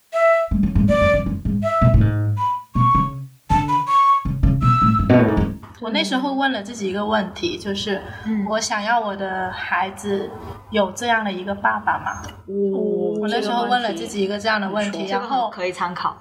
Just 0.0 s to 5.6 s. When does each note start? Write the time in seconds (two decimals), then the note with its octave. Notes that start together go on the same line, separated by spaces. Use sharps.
0.14 E5
0.51 G#3
0.63 F#3
0.75 G#2
0.89 G#2 D5
1.01 F#2
1.14 F#2
1.26 F#2
1.45 G#2
1.63 E5
1.82 B2
1.94 A2
2.01 G#2
2.38 B5
2.75 B2 C#6
2.95 C#3
3.50 D3 A5
3.69 B5
3.88 C#6
4.25 C#3
4.43 C#3
4.62 B2 E6
4.82 A2
4.99 G#2
5.09 B2
5.19 A2
5.28 G#2
5.37 F#2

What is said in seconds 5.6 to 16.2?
我那时候问了自己一个问题，就是我想要我的孩子有这样的一个爸爸吗？我那时候问了自己一个这样的问题，然后可以参考。